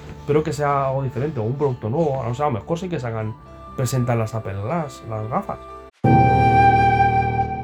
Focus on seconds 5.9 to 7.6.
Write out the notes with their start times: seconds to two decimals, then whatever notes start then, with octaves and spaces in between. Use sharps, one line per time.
6.04 D#1 E2 C3 G5